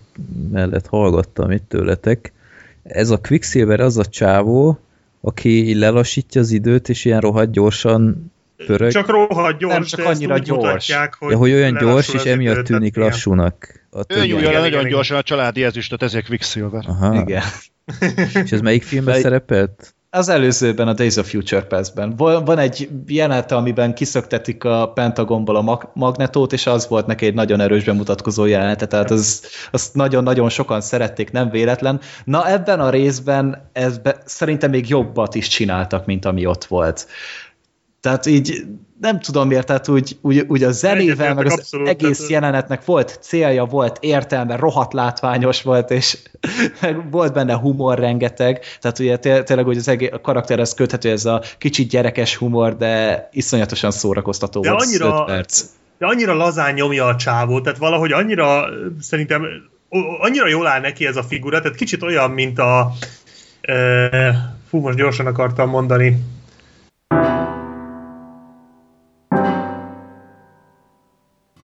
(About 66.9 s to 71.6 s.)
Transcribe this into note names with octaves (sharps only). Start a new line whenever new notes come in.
E2 C3 E3 B3 E4
G2 F#3 C4 G4